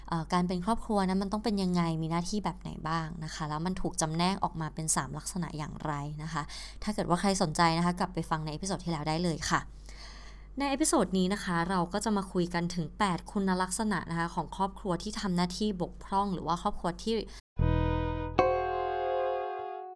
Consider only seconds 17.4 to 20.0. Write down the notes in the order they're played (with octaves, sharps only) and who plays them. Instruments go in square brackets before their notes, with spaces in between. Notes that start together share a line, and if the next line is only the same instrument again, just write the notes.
[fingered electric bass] E1 [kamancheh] D#4 B4
[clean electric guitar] F#4 [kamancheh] G#4 F5 [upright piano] C5